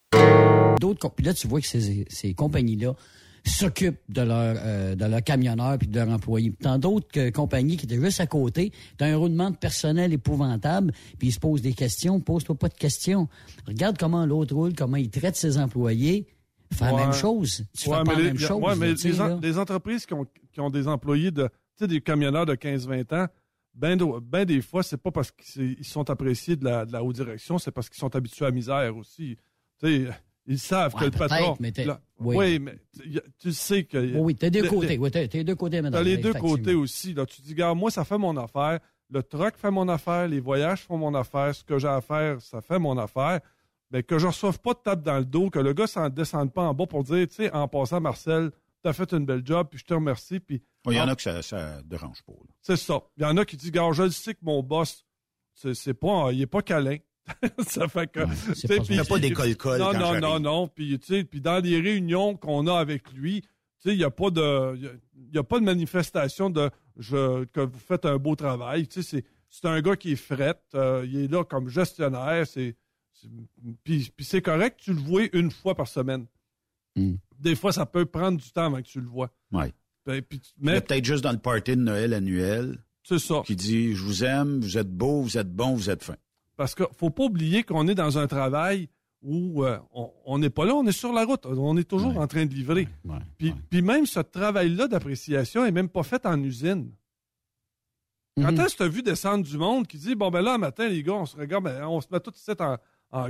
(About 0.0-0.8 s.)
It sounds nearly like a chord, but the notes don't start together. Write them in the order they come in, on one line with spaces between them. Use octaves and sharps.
A2 F#3 D#3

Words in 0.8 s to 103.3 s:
d'autres puis là tu vois que ces, ces compagnies-là s'occupent de leur euh, de leurs camionneurs puis de leurs employés. Puis T'as d'autres euh, compagnies qui étaient juste à côté, t'as un roulement de personnel épouvantable, puis ils se posent des questions, pose-toi pas de questions. Regarde comment l'autre roule, comment il traite ses employés. Fais la même chose. Tu Ouais, fais pas mais la les- même a- chose. ouais, mais les, en- les entreprises qui ont, qui ont des employés de, tu sais, des camionneurs de 15-20 ans, ben, ben des fois, c'est pas parce qu'ils sont appréciés de la, de la haute direction, c'est parce qu'ils sont habitués à la misère aussi. Tu sais, ils savent Ouais, que le patron. mais oui. oui, mais tu- sais que. Oui, oui, t'as deux côtés. Oui, t'as deux côtés, madame. T'as les deux côtés aussi. Là. Tu dis, gars, moi, ça fait mon affaire. Le truck fait mon affaire. Les voyages font mon affaire. Ce que j'ai à faire, ça fait mon affaire. Mais que je reçoive pas de tape dans le dos, que le gars s'en descende pas en bas pour dire, tu sais, en passant, Marcel, t'as fait une belle job, puis je te remercie. Puis Il y en a que ça, ça dérange pas. là. C'est ça. Il y en a qui disent, gars, je le sais que mon boss, c'est pas, il est pas câlin. ça fait que. puis- son- T'as pas d'école-col Non, quand non, j'arrive. non, non. Puis, tu sais, puis dans les réunions qu'on a avec lui, tu sais, il y a pas de, il y a- il y a, pas de manifestation de, je, que vous faites un beau travail. Tu sais, c'est, c'est un gars qui est fret, euh, il est là comme gestionnaire, c'est, puis, puis c'est correct, tu le vois une fois par semaine. Des fois, ça peut prendre du temps avant que tu le vois. Ouais. Ben, puis mais peut-être juste dans le party de Noël annuel. C'est ça. Qui dit, je vous aime, vous êtes beau, vous êtes bon, vous êtes fin. Parce que faut pas oublier qu'on est dans un travail où euh, on- n'est pas là, on est sur la route, on est toujours en train de livrer. puis, puis même ce travail-là d'appréciation est même pas fait en usine. Quand est-ce que tu as vu descendre du monde qui dit bon ben là un matin les gars on se regarde ben, on se met tous ici en, en